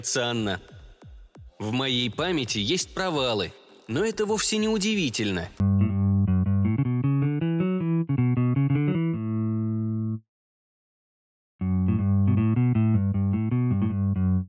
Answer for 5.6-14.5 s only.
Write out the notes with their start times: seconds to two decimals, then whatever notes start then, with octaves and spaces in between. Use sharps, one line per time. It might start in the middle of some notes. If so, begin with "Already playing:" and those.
Already playing: G2
5.81 A2
5.89 G2
6.28 F#2
6.46 G2
6.65 A2
6.78 C#3
6.85 B2
7.04 C#3
7.22 D3
7.41 E3
7.60 F#3
7.80 E3
8.09 C#3
8.18 B2
8.37 B2
8.56 C#3
8.70 C#3
8.75 D3
8.88 F#3
8.95 E3
9.14 A2
11.61 F#2
11.88 A2
11.99 G2
12.28 B2
12.37 A2
12.56 B2
12.75 A2
12.94 G2
13.14 G2
13.33 A2
13.51 B2
13.71 G2
13.82 A2
13.89 G2
14.16 F#2